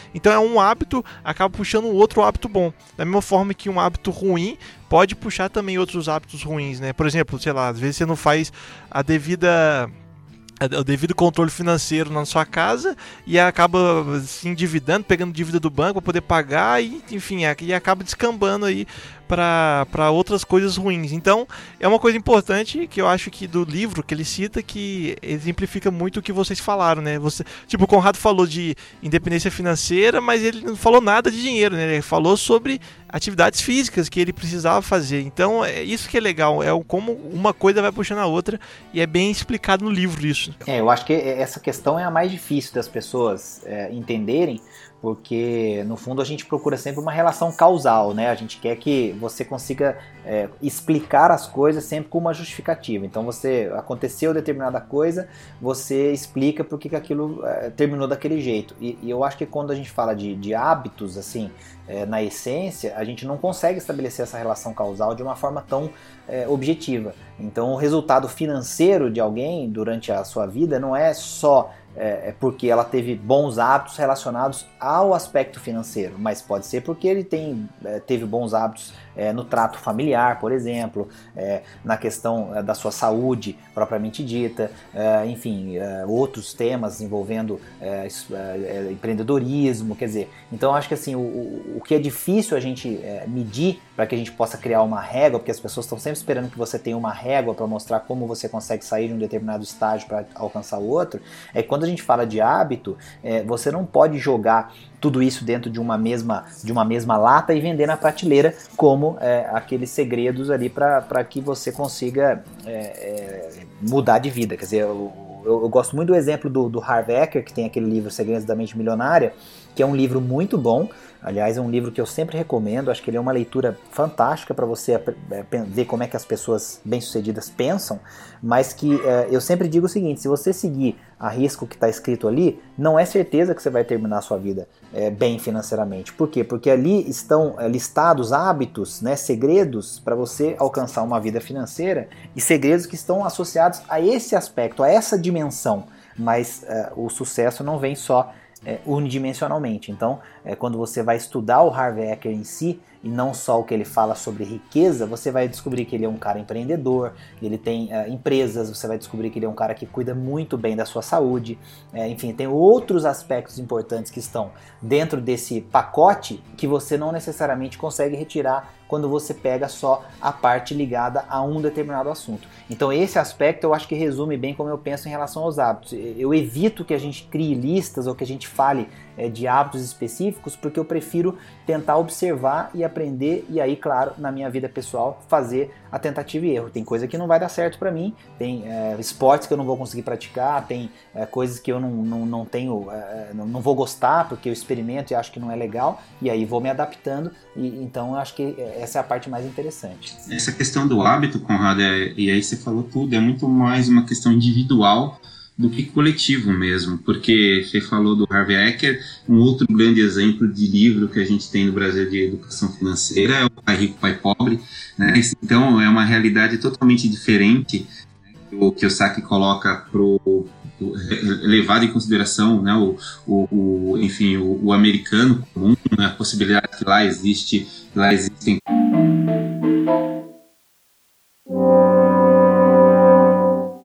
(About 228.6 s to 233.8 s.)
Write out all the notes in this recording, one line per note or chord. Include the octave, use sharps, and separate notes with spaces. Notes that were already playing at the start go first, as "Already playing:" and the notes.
G#3 A#3 D4 F5 G5
E3 G3 D#4 E5
E4 F#4 A4 E5
B3 D#4 A4
E4 C5 E5 F5 A5 B5
G2 F#3 G3 B3 C4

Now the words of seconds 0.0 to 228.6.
Então é um hábito, acaba puxando um outro hábito bom. Da mesma forma que um hábito ruim pode puxar também outros hábitos ruins, né? Por exemplo, sei lá, às vezes você não faz a devida o devido controle financeiro na sua casa e acaba se endividando, pegando dívida do banco para poder pagar e enfim, e acaba descambando aí para outras coisas ruins. Então, é uma coisa importante que eu acho que do livro que ele cita que exemplifica muito o que vocês falaram, né? Você, tipo, o Conrado falou de independência financeira, mas ele não falou nada de dinheiro, né? Ele falou sobre atividades físicas que ele precisava fazer. Então, é isso que é legal, é como uma coisa vai puxando a outra e é bem explicado no livro isso. É, eu acho que essa questão é a mais difícil das pessoas é, entenderem, porque no fundo a gente procura sempre uma relação causal, né? A gente quer que você consiga é, explicar as coisas sempre com uma justificativa. Então você aconteceu determinada coisa, você explica por que, aquilo é, terminou daquele jeito. E, e, eu acho que quando a gente fala de, de hábitos, assim, é, na essência, a gente não consegue estabelecer essa relação causal de uma forma tão é, objetiva. Então o resultado financeiro de alguém durante a sua vida não é só é, é, porque ela teve bons hábitos relacionados ao aspecto financeiro, mas pode ser porque ele tem, é, teve bons hábitos é, no trato familiar, por exemplo, é, na questão é, da sua saúde propriamente dita, é, enfim, outros temas envolvendo empreendedorismo, quer dizer, então acho que assim, o, o que é difícil a gente medir para que a gente possa criar uma régua, porque as pessoas estão sempre esperando que você tenha uma régua para mostrar como você consegue sair de um determinado estágio para alcançar o outro, é quando a gente fala de hábito, você não pode jogar tudo isso dentro de uma mesma, de uma mesma lata e vender na prateleira como é, aqueles segredos ali para que você consiga é, é, mudar de vida. Quer dizer, eu, eu, eu, gosto muito do exemplo do, do Harv Eker, que tem aquele livro Segredos da Mente Milionária, que é um livro muito bom, Aliás, é um livro que eu sempre recomendo, acho que ele é uma leitura fantástica para você é, ver como é que as pessoas bem-sucedidas pensam, mas que é, eu sempre digo o seguinte: se você seguir a risco que está escrito ali, não é certeza que você vai terminar a sua vida é, bem financeiramente. Por quê? Porque ali estão listados hábitos, né, segredos para você alcançar uma vida financeira e segredos que estão associados a esse aspecto, a essa dimensão. Mas o sucesso não vem só é, unidimensionalmente. Então, é, quando você vai estudar o Harvey Eker em si, e não só o que ele fala sobre riqueza, você vai descobrir que ele é um cara empreendedor, ele tem uh, empresas, você vai descobrir que ele é um cara que cuida muito bem da sua saúde, é, enfim, tem outros aspectos importantes que estão dentro desse pacote que você não necessariamente consegue retirar quando você pega só a parte ligada a um determinado assunto. Então esse aspecto eu acho que resume bem como eu penso em relação aos hábitos. Eu evito que a gente crie listas ou que a gente fale é, de hábitos específicos porque eu prefiro tentar observar e aprender e aí, claro, na minha vida pessoal, fazer a tentativa e erro. Tem coisa que não vai dar certo para mim, tem é, esportes que eu não vou conseguir praticar, tem é, coisas que eu não, não, não tenho, é, não, não, vou gostar porque eu experimento e acho que não é legal e aí vou me adaptando e então eu acho que essa é a parte mais interessante. Essa questão do hábito, Conrado, é, e aí você falou tudo, é muito mais uma questão individual do que coletivo mesmo, porque você falou do Harvey Ecker, um outro grande exemplo de livro que a gente tem no Brasil de educação financeira é o Pai Rico, Pai Pobre, né? Então é uma realidade totalmente diferente o Saki coloca pro levado em consideração né, o, o, o enfim o, o, americano comum né, a possibilidade que lá existe lá existem